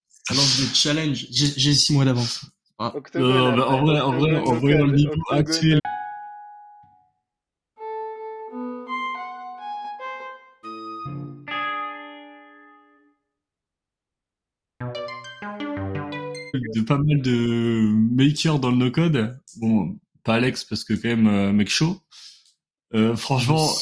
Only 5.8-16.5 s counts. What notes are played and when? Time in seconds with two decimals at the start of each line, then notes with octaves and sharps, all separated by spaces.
5.85 F#5 G#5
7.78 A4
8.17 A4
8.50 B3
8.88 C6
9.17 F#5
9.60 G#5
9.99 C5
10.63 A2 D#6
11.05 A#1 C#3 F3
11.48 D4 G#4
14.80 B2
14.95 D5
15.08 C6
15.24 G6
15.42 G#3
15.60 D4
15.77 G2
15.95 D3
16.12 B4
16.35 C7